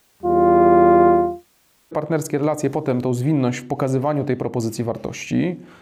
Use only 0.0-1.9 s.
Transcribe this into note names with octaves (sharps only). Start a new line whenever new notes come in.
E2 G3 F4